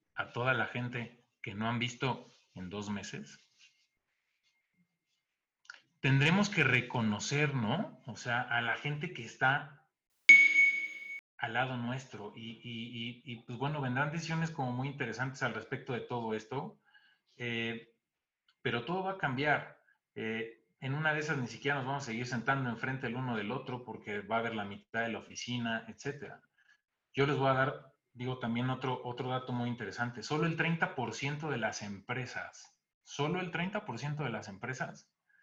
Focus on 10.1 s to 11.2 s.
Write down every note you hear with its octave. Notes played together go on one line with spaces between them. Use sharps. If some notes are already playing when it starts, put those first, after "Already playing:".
C#7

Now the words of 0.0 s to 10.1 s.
a toda la gente que no han visto en dos meses? Tendremos que reconocer, ¿no? O sea, a la gente que está